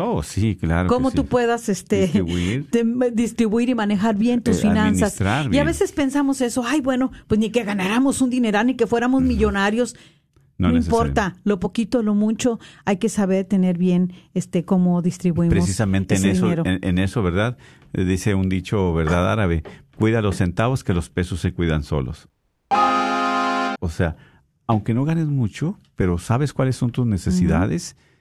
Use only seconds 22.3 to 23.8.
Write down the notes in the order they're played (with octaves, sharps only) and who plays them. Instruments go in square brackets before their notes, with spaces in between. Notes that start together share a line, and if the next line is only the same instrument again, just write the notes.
[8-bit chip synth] G#3 C4 F4 [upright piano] G5 G#5 D#6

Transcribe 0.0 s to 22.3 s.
Oh, sí, claro. cómo tú sí. puedas este Distribuir. distribuir y manejar bien tus Eh, finanzas. Y a veces pensamos eso, ay, bueno, pues ni que ganáramos un dineral, ni que fuéramos millonarios. No No, importa, lo poquito, lo mucho, hay que saber tener bien este cómo distribuimos Precisamente en ese eso, dinero. en, en eso, ¿verdad? Dice un dicho, ¿verdad? Árabe, cuida los centavos que los pesos se cuidan solos.